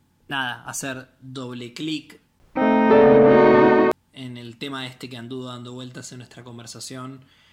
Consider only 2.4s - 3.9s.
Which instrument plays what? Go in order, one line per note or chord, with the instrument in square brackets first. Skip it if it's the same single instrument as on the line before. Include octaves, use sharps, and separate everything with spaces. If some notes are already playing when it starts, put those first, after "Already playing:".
[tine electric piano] A3 C4 [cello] D#4
[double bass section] C#3 A#3 B3 [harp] G#4 A4 D5
[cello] D#4 F#4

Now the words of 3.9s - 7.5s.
en el tema este que anduvo dando vueltas en nuestra conversación